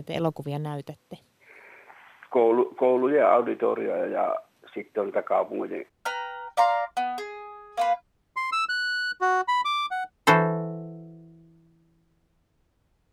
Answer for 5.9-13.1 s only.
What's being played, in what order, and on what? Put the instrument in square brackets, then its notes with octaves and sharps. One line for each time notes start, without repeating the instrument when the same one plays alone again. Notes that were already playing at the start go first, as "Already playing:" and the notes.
[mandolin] B4 G5 A#5 F6
D5 F5 A#5 C6
B3
G#4
A#3 F4 B4
[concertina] C6
E6
F#6
F#4
B5
D6
F#5
[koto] E3 F#4 A4 C5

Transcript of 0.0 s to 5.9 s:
te elokuvia näytätte? Koulu, kouluja, auditorioja ja sitten on kaupunkien,